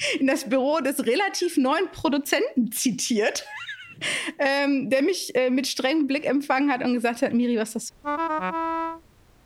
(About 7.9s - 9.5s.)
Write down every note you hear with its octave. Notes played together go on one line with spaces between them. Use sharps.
D4
E4
D#4
F#3
E4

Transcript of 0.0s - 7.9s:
in das Büro des relativ neuen Produzenten zitiert. Ähm, der mich äh, mit strengem Blick empfangen hat und gesagt hat, Miri, was hast